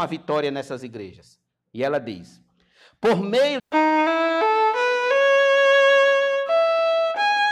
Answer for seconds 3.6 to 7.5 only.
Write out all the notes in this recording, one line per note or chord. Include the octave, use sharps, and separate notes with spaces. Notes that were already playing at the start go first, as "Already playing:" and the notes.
D#4
E4
A4
B4
C#5
E5
G#5